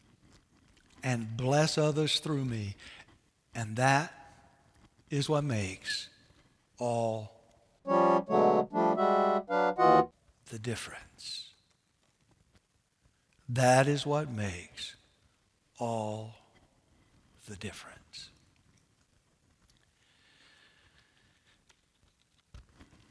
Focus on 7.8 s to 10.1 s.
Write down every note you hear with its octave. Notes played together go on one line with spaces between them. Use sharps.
F3 G3 C#4 C#5
B2 D3 F#3 G#3 A3 C#5
F3 G3 A3 D4
G3 G#3 F#4 E5
F#3 D4 B4 F5
D#2 E3 F4 F#4 D#5 F#5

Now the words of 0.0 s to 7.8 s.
and bless others through me. And that is what makes all